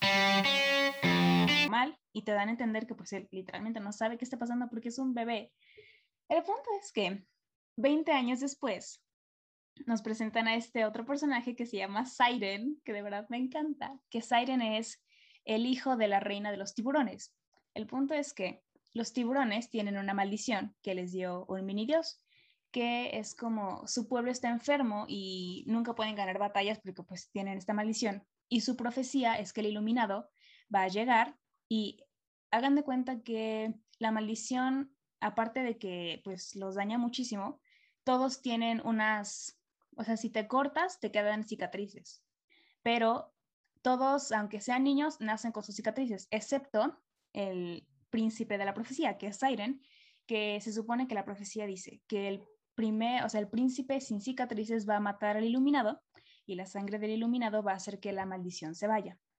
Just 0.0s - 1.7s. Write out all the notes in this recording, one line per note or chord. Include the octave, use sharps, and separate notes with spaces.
G3
C#4
F2
D4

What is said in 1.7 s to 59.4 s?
mal y te dan a entender que pues él literalmente no sabe qué está pasando porque es un bebé. El punto es que 20 años después nos presentan a este otro personaje que se llama Siren, que de verdad me encanta, que Siren es el hijo de la reina de los tiburones. El punto es que los tiburones tienen una maldición que les dio un mini dios, que es como su pueblo está enfermo y nunca pueden ganar batallas porque pues tienen esta maldición. Y su profecía es que el iluminado va a llegar y hagan de cuenta que la maldición, aparte de que pues los daña muchísimo, todos tienen unas, o sea, si te cortas, te quedan cicatrices. Pero todos, aunque sean niños, nacen con sus cicatrices, excepto el príncipe de la profecía, que es Siren, que se supone que la profecía dice que el primer, o sea, el príncipe sin cicatrices va a matar al iluminado y la sangre del iluminado va a hacer que la maldición se vaya.